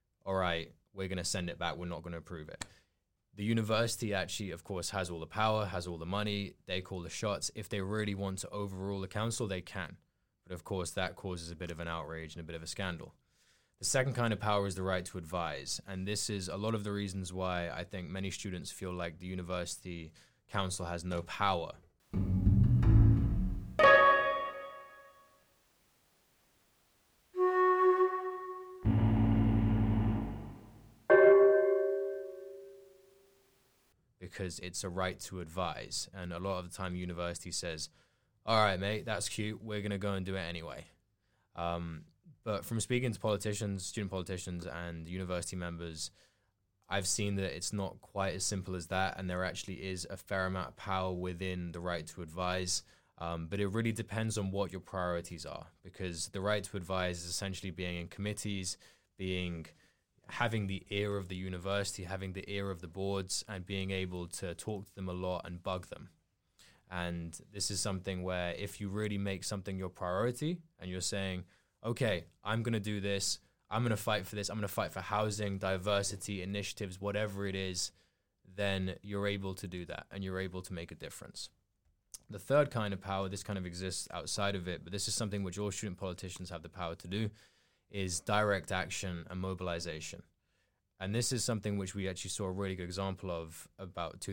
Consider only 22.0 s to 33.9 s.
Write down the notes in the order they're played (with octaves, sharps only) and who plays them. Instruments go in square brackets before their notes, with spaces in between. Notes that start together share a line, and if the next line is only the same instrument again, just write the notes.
[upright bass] G1 F#2
G2 B2
D#1
D#1 A1
F#2
[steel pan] C#5 D#5
[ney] F#4
[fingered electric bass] G1 A2 C3 C#4
[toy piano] F#4 G4 C#5 D#5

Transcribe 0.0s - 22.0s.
all right, we're going to send it back, we're not going to approve it. The university actually, of course, has all the power, has all the money, they call the shots. If they really want to overrule the council, they can. But of course, that causes a bit of an outrage and a bit of a scandal. The second kind of power is the right to advise. And this is a lot of the reasons why I think many students feel like the university council has no power